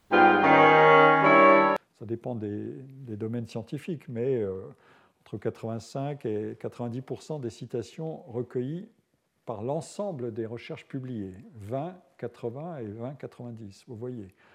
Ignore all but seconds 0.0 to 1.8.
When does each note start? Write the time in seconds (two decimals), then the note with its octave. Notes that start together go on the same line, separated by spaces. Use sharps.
0.12 G#2 G3 B3 F4 G5
0.43 D#3 C#4
1.23 G3 D4 E4 C#5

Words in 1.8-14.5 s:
ça dépend des, domaines scientifiques, mais euh, entre 85 et 90% des citations recueillies par l'ensemble des recherches publiées, 20, 80 et 20, 90, vous voyez.